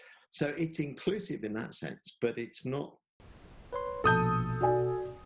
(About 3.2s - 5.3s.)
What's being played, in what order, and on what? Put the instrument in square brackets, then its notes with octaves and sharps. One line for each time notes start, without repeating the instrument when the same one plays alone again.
[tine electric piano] B4 C#5 C6
[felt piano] A#1 A5 [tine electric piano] B2 [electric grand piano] A4 D#6 G6
[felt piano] F#4 D5 G#5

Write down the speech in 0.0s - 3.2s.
So it's inclusive in that sense, but it's not